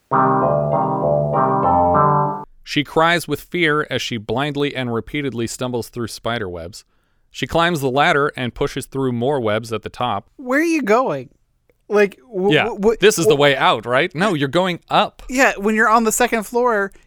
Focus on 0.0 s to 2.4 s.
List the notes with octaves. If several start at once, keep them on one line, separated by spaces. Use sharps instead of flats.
C3 D#3 G3
D2 D#5
C3 D#3 G3 F5
D2 D5
C3 D#3 G3 A#4
F2 A4
D3 G3